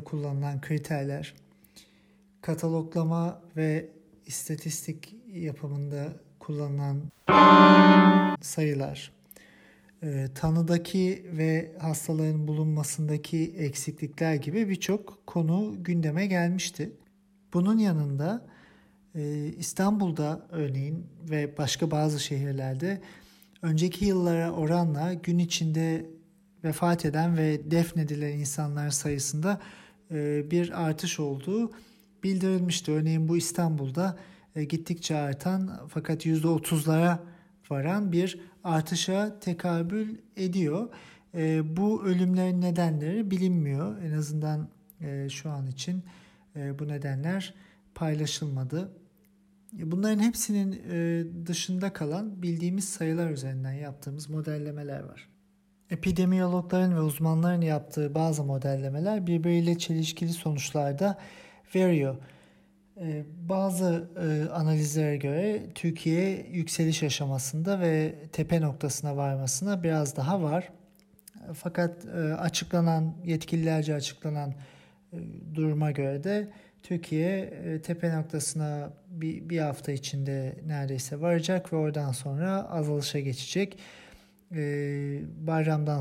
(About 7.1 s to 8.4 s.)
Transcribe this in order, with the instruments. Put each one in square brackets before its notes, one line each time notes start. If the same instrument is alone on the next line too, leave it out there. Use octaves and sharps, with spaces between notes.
[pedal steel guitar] F#3 G3 C6 [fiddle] D4 D#4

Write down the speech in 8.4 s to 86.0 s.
sayılar, e, tanıdaki ve hastaların bulunmasındaki eksiklikler gibi birçok konu gündeme gelmişti. Bunun yanında e, İstanbul'da örneğin ve başka bazı şehirlerde önceki yıllara oranla gün içinde vefat eden ve defnedilen insanlar sayısında e, bir artış olduğu bildirilmişti. Örneğin bu İstanbul'da e, gittikçe artan fakat %30'lara varan bir artışa tekabül ediyor. E, bu ölümlerin nedenleri bilinmiyor. En azından şu an için bu nedenler paylaşılmadı. E, bunların hepsinin e, dışında kalan bildiğimiz sayılar üzerinden yaptığımız modellemeler var. Epidemiyologların ve uzmanların yaptığı bazı modellemeler birbiriyle çelişkili sonuçlarda veriyor. Ee, bazı e, analizlere göre Türkiye yükseliş aşamasında ve tepe noktasına varmasına biraz daha var. Fakat e, açıklanan yetkililerce açıklanan e, duruma göre de Türkiye tepe noktasına bir, bir hafta içinde neredeyse varacak ve oradan sonra azalışa geçecek. Bayramdan